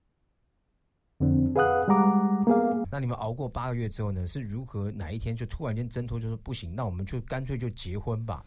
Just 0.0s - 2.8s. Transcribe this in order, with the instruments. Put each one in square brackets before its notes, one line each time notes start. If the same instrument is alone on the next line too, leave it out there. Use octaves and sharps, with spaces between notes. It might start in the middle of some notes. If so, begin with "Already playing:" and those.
[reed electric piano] F2 D3 C4 D4
G#4 B4 F5 F#5 D#6 F#6
G3 G#3 F#5 A#5 D6
A#3 B3 G#4 F5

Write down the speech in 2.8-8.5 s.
那你们熬过八个月之后呢，是如何哪一天就突然间挣脱，就说不行，那我们就干脆就结婚吧？